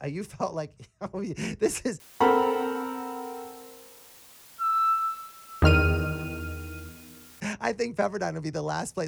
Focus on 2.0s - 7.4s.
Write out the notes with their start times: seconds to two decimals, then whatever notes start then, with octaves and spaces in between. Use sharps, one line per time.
2.20 C4 A4 A#4 F#5 B5
4.60 E6
5.62 E2 D#3 F6 D#7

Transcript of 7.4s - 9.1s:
I think Pepperdine will be the last place.